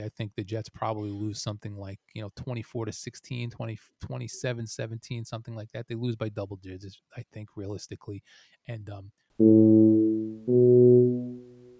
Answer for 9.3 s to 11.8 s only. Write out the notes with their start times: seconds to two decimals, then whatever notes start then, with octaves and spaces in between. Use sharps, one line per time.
9.40 A2
10.48 B2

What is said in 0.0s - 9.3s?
I think the Jets probably lose something like, you know, 24 to 16, 20, 27, 17, something like that. They lose by double digits, I think, realistically. And, um,